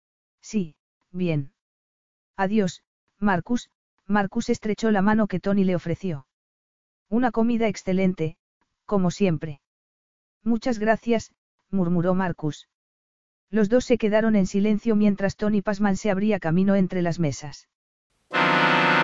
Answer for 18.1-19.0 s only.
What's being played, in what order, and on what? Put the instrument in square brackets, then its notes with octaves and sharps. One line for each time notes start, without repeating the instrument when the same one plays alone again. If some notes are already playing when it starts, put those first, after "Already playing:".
[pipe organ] D#3 F3 F#3 B3 C4 D4